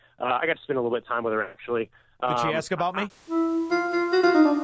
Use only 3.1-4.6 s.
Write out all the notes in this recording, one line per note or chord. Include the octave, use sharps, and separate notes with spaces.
E4
F4
F4
F#4
F4
D#4
D4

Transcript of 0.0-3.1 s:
Uh, I got to spend a little bit of time with her actually. Did she Um, ask about me?